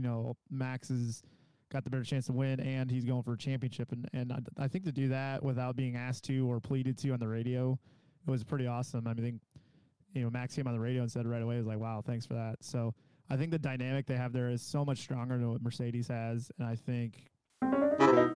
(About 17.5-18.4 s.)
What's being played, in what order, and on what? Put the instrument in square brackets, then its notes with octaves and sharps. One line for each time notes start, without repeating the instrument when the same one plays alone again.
[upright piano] C4
C#4
D4
D#4
[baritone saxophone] C#3 [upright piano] E4
[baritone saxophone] C3
B2
[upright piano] D#4